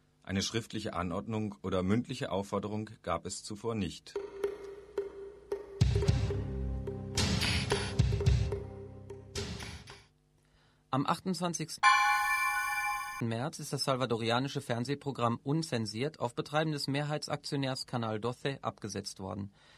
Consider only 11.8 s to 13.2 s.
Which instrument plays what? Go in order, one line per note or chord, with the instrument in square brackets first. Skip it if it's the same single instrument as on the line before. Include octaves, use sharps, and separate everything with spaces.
[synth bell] G#5 C6 C#6 F#6 A6 D7